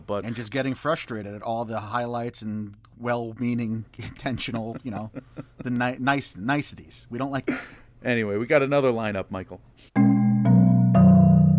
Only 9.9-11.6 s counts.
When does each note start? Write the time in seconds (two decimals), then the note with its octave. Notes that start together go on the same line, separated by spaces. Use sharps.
9.96 B2 G#3 C#4
10.45 B2 F#3 B3
10.95 F#2 D#3 F#3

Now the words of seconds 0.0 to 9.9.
But Mm-hmm. and just getting frustrated at all the highlights and well-meaning, intentional, you know, the ni- nice niceties. We don't like that. anyway, we got another lineup, Michael.